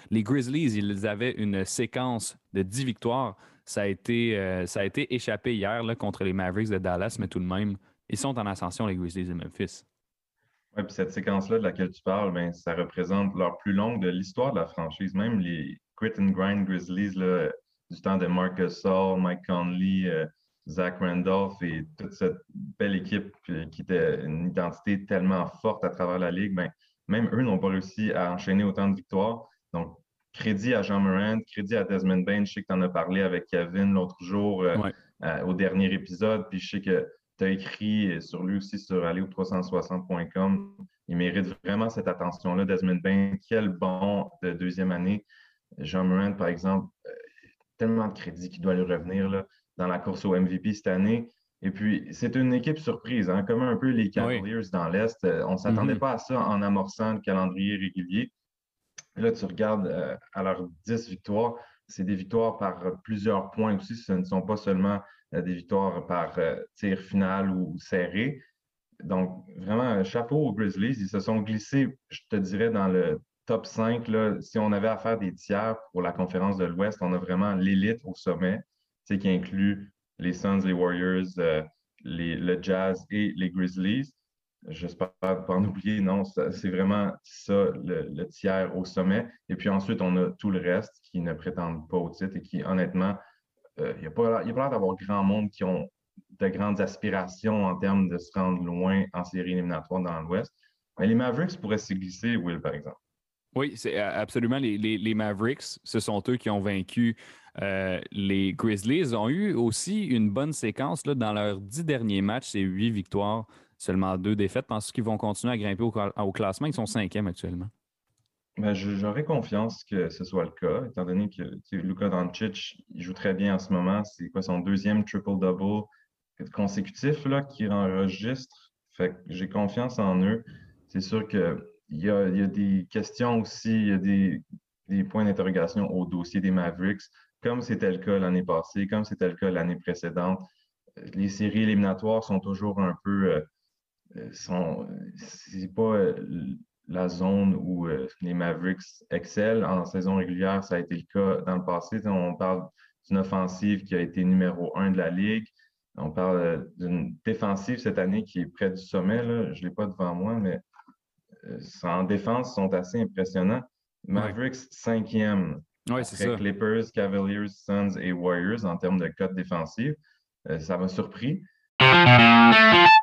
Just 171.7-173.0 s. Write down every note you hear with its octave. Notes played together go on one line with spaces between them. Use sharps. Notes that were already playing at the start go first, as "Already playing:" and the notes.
C3
F3
B2
A#2
A3
F3
A5